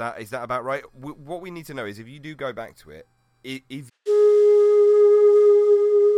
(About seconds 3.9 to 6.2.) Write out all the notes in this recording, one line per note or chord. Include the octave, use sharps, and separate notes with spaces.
G#4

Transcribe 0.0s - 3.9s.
that is that about right? W- what we need to know is if you do go back to it, i- if